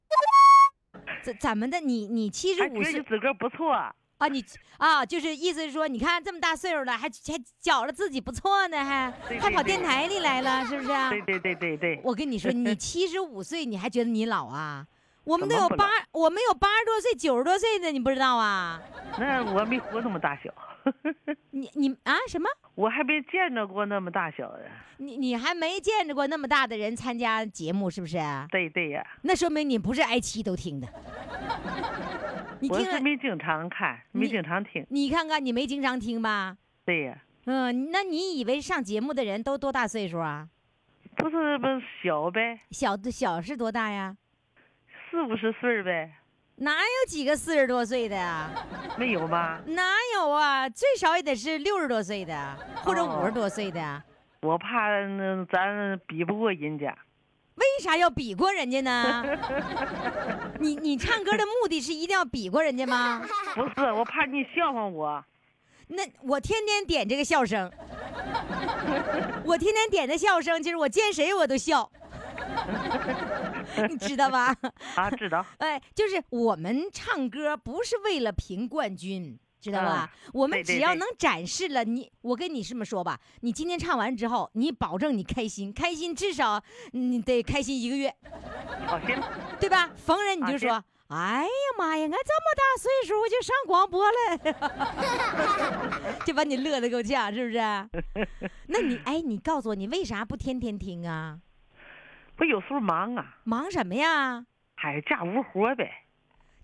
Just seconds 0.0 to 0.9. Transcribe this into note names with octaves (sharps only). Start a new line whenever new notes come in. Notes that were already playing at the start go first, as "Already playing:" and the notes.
D#5
C6
D5
A5
C#6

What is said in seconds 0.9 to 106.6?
怎怎么的？你你七十五岁，自个儿不错。啊，你啊，就是意思是说，你看这么大岁数了，还还觉着自己不错呢，还还跑电台里来了，是不是？对对对对对。我跟你说，你 七十五岁，你还觉得你老啊？我们都有八，我们有八十多岁、九十多岁的，你不知道啊？那我没活那么大小。你你啊什么？我还没见着过那么大小的。你你还没见着过那么大的人参加节目，是不是？对对呀。那说明你不是挨七都听的。我是没经常看，没经常听。你看看，你没经常听吧？对呀。嗯，那你以为上节目的人都多大岁数啊？不是不小呗？小的小是多大呀？四五十岁呗。哪有几个四十多岁的呀？没有吧？哪有啊？最少也得是六十多岁的，或者五十多岁的。我怕那咱比不过人家。为啥要比过人家呢？你你唱歌的目的是一定要比过人家吗？不是，我怕你笑话我。那我天天点这个笑声，我天天点的笑声，就是我见谁我都笑，你知道吧？啊，知道。哎，就是我们唱歌不是为了评冠军。知道吧？我们只要能展示了你，我跟你这么说吧，你今天唱完之后，你保证你开心，开心至少你得开心一个月。好，行，对吧？逢人你就说，哎呀妈呀，俺这么大岁数我就上广播了，就把你乐得够呛，是不是？那你哎，你告诉我，你为啥不天天听啊？我有时候忙啊，忙什么呀？嗨，家务活呗。